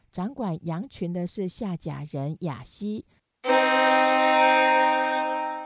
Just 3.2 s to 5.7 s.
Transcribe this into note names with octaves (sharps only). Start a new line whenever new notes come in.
C4 D#4